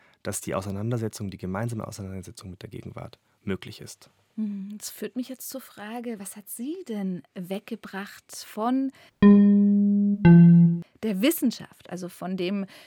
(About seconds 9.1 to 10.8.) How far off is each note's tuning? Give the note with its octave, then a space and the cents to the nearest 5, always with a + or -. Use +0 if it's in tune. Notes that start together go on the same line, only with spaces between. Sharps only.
G#3 -40
F3 -40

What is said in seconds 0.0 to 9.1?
dass die Auseinandersetzung, die gemeinsame Auseinandersetzung mit der Gegenwart möglich ist. Hm, das führt mich jetzt zur Frage, was hat Sie denn weggebracht von